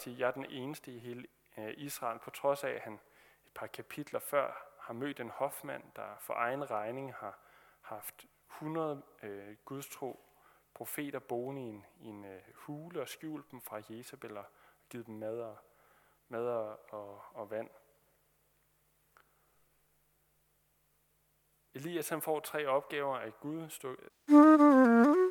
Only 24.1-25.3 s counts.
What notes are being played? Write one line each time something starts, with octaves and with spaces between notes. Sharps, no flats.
D4
D#4
D4
C4
A#3
D4
F#4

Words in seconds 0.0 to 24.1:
sige, jeg er den eneste i hele Israel, på trods af, at han et par kapitler før har mødt en hofmand, der for egen regning har haft 100 øh, gudstro profeter boende i en, i en øh, hule og skjult dem fra Jezebel og givet dem mad og, mad og, og, og vand. Elias han får tre opgaver af Gud, stå,